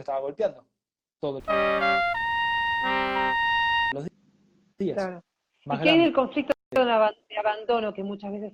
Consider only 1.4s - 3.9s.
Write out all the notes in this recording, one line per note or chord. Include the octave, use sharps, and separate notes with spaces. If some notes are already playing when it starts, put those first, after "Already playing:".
G3 C#4 G4 D#5
F5
A#5
G3 C4 G4
A#5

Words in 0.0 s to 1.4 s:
estaba golpeando todos